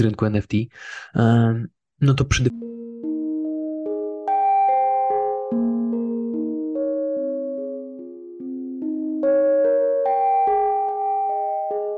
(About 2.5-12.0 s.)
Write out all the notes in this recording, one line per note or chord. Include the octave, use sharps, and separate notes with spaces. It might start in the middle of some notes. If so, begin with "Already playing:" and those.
Already playing: A#3
A#4
D#4
D#5
G#4
G5
C5
G#4
A#3
A#4
D#4
C#5
C4
G#4
F4
C4
D#4
C#5
A#4
G5
G#4
G5
D#5
G#4